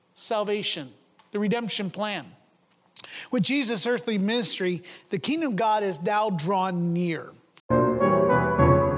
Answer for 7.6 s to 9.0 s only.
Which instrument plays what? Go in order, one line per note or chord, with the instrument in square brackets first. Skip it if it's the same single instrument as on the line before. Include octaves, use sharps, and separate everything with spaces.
[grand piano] A#2 F#3 A#3 D4 [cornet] C5
[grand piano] E3 G3 A#3 [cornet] C#5
[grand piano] E2 C3 E3 [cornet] B4
[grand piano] F2 C#3 F3 [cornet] C#5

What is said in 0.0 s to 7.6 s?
salvation, the redemption plan. With Jesus' earthly ministry, the kingdom of God is now drawn near.